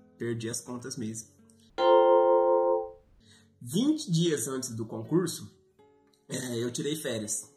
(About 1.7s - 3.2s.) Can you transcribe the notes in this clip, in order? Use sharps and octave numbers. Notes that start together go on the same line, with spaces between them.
F4 A4 C5 G5 A#5 C6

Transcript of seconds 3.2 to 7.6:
20 dias antes do concurso, é, eu tirei férias.